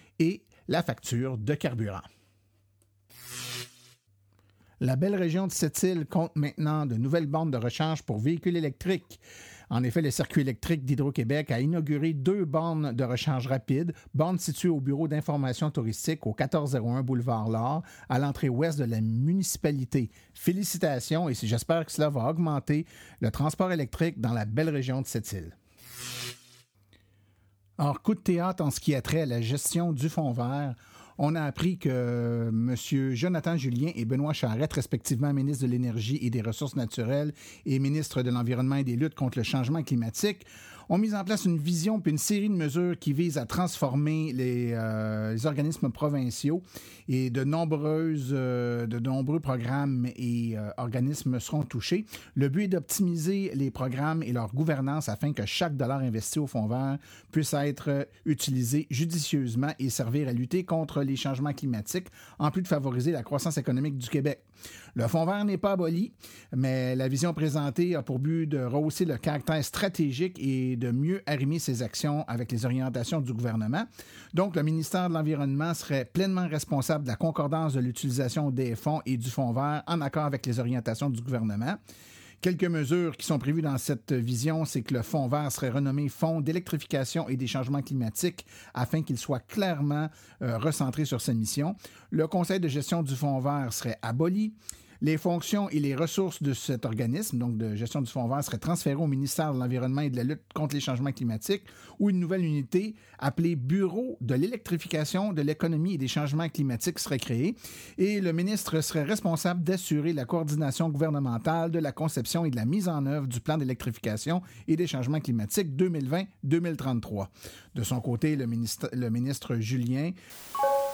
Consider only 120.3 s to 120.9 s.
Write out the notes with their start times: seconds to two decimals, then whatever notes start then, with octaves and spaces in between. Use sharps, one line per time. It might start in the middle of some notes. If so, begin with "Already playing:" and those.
120.55 C#6
120.59 G#5
120.63 C#5